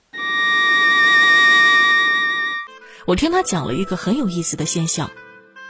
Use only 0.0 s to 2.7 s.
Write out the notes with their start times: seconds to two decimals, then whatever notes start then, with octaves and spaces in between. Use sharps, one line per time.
0.20 D6 A#6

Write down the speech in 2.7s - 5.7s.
我听他讲了一个很有意思的现象。